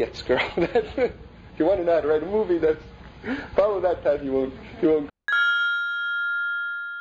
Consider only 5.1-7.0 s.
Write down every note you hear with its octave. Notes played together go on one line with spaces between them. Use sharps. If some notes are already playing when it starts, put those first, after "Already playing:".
F6 G#6